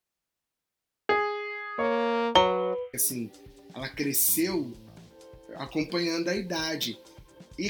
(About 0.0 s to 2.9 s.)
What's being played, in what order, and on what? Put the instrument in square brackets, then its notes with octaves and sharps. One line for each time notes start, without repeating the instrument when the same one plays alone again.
[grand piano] G#4
[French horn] A#3 [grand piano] C#5
[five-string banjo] F#3 [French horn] B4 [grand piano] G7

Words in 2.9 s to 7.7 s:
assim, ela cresceu acompanhando a idade. E